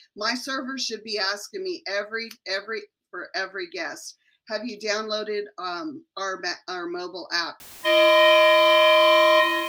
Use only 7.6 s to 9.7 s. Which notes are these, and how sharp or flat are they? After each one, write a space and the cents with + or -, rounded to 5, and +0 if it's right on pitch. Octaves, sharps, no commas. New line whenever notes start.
E4 +40 D#5 +0 C6 +5